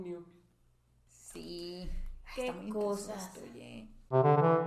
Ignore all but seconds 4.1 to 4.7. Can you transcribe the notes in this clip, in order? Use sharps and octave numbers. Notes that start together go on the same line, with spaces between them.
C3
D3
D3
E3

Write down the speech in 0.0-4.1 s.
New. Sí. Ay, Qué está muy intenso cosas. esto, oye.